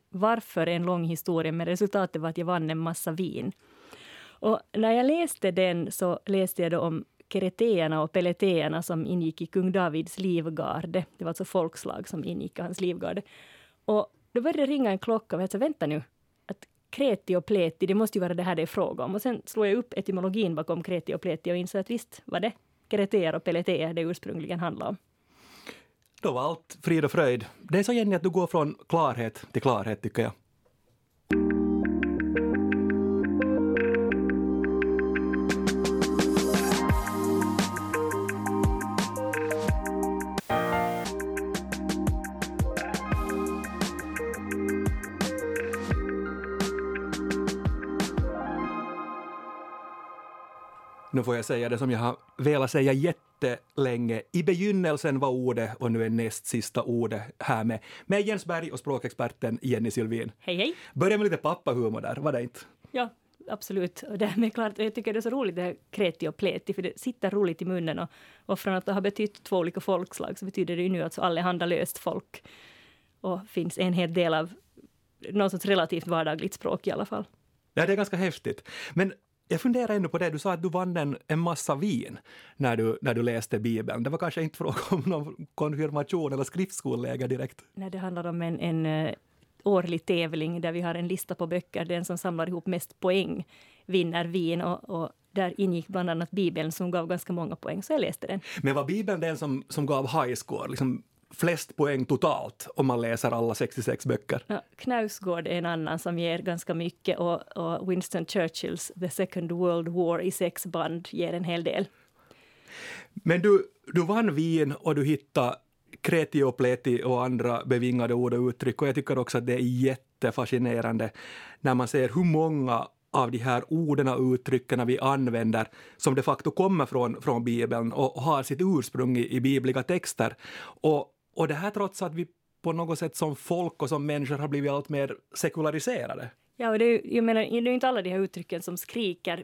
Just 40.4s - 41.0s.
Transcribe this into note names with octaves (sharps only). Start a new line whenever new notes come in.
A#2 F3 A#3 D4 D#5 G5
F5 A5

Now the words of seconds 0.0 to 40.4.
Varför en lång historia, men resultatet var att jag vann en massa vin. Och när jag läste den så läste jag då om kereteerna och peleteerna som ingick i kung Davids livgarde. Det var alltså folkslag som ingick i hans livgarde. Och då började det ringa en klocka och jag sa, vänta nu, att kreti och pleti, det måste ju vara det här det är fråga om. Och sen slog jag upp etymologin bakom kreti och pleti och insåg att visst var det kereteer och peleteer det ursprungligen handlade om. Då var allt frid och fröjd. Det är så Jenny att du går från klarhet till klarhet tycker jag.